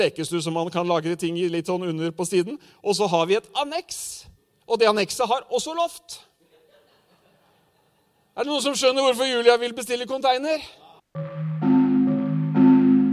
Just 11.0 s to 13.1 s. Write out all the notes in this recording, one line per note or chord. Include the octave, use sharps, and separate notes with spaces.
D#3
G#3 C4 F4
D#3
G#3 C4 F4